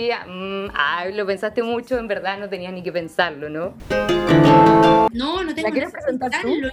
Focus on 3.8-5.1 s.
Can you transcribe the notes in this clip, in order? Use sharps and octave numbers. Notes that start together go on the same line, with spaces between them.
G#3 C5
F4 G#4
D3 E3 D6
G#3 C#4 A4 C5
A3
C5 F5 D6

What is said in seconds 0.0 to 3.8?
Y ella, mmm, ay, lo pensaste mucho, en verdad no tenías ni que pensarlo, ¿no?